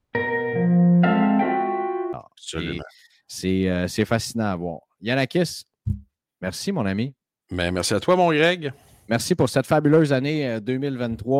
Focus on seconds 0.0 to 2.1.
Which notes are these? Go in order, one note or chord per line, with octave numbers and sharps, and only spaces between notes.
B2 A#4
F3
G#3 C4 A4 E5 F5
F4 F#4 E5 G5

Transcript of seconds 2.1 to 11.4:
Absolument. Euh, c'est fascinant à voir. Yanakis, merci, mon ami. Mais merci à toi, mon Greg. Merci pour cette fabuleuse année 2023.